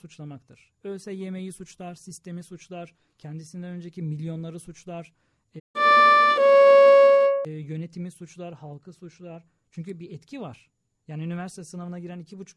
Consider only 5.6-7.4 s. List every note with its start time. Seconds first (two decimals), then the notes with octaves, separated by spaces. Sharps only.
5.77 D5
6.40 C#5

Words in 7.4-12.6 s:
yönetimi suçlar, halkı suçlar. Çünkü bir etki var. Yani üniversite sınavına giren 2,5